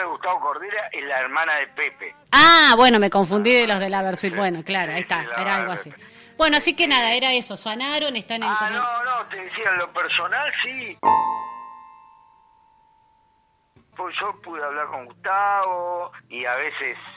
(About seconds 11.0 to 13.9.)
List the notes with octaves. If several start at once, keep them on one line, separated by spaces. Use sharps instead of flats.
A5 A#5 C6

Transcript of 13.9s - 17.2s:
pues yo pude hablar con Gustavo y a veces